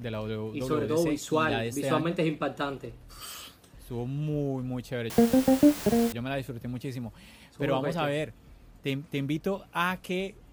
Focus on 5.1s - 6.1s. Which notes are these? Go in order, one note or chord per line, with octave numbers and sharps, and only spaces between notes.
A#3
C4
C4
D4
G#3
A#3